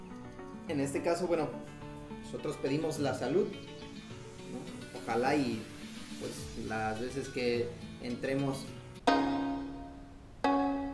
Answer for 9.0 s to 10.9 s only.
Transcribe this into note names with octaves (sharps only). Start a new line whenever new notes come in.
C#3 D#4 F4
C#4 F#4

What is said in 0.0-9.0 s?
En este caso, bueno, nosotros pedimos la salud, ojalá y pues las veces que entremos